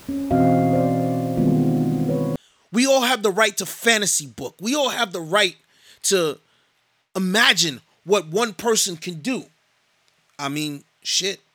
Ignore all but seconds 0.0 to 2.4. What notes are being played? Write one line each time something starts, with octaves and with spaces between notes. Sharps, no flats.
C#4
B2 E3 C4 F#4 D#5 F5
C5 D5
D#3 G3 G#3 B3 C4 F4
B4 C#5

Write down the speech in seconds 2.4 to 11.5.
We all have the right to fantasy book. We all have the right to imagine what one person can do. I mean, shit.